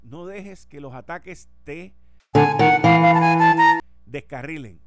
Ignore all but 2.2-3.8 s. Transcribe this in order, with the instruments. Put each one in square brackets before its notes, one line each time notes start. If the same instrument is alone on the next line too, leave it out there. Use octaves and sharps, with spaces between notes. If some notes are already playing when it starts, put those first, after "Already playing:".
[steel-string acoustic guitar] D3 [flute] G#5
[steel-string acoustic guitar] D#3 [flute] F#5
[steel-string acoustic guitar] E3 [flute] F5
[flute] F5
A5
G#5
A5
A#5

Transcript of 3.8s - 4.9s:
descarrilen.